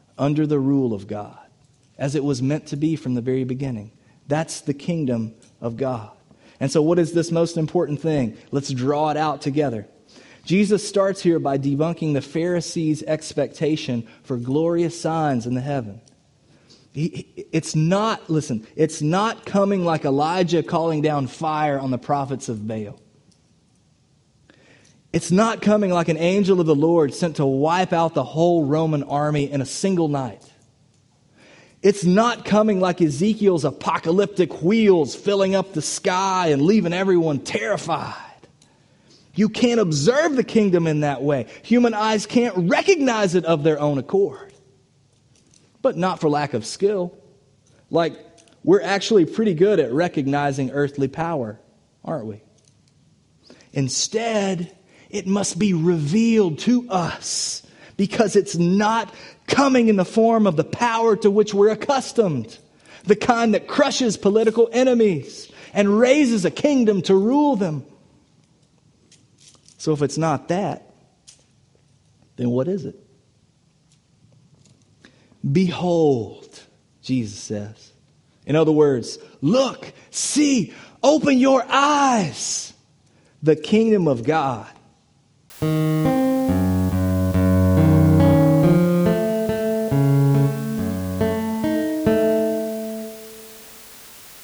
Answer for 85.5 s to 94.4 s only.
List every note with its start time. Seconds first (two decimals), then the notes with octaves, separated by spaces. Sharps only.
85.62 D#3
86.05 C4
86.49 F#2
86.92 F#2
87.34 F#2
87.77 D#3
88.20 C#4
88.63 F3
89.06 A3
89.49 A3
89.91 C#3
90.35 A3
90.78 F#2
91.21 A3
91.64 D#4
92.07 A3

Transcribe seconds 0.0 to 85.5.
under the rule of God, as it was meant to be from the very beginning. That's the kingdom of God. And so, what is this most important thing? Let's draw it out together. Jesus starts here by debunking the Pharisees' expectation for glorious signs in the heaven. it's not, listen, it's not coming like Elijah calling down fire on the prophets of Baal. It's not coming like an angel of the Lord sent to wipe out the whole Roman army in a single night. It's not coming like Ezekiel's apocalyptic wheels filling up the sky and leaving everyone terrified. You can't observe the kingdom in that way. Human eyes can't recognize it of their own accord. But not for lack of skill. Like, we're actually pretty good at recognizing earthly power, aren't we? Instead, it must be revealed to us because it's not coming in the form of the power to which we're accustomed, the kind that crushes political enemies and raises a kingdom to rule them. So if it's not that, then what is it? Behold, Jesus says. In other words, look, see, open your eyes. The kingdom of God